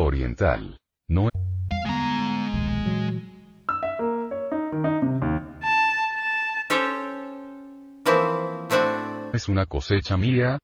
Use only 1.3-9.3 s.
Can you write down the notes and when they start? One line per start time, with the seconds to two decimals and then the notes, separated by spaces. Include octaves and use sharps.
1.35 F#2
1.71 E2 G3 F5
1.86 D3 G3 G#3 B3 A#5
2.54 D1 A#1 D#2
2.86 A#2 E3 F#3
3.69 E6
3.83 E5
3.99 A#3
4.31 C#5
4.52 D#4
4.72 D#3
4.84 D#4
5.02 C3
5.22 D#2
5.64 A5
6.14 A5
6.70 C#4 G4 A4 C5 C#5
8.06 E3 F3 A#3 C4 E4
8.70 A2 A3 C4 D4 F#4